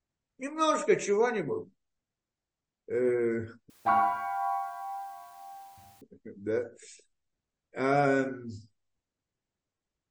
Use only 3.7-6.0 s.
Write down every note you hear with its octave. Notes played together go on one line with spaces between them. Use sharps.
F5 G5 B5 C#6 F6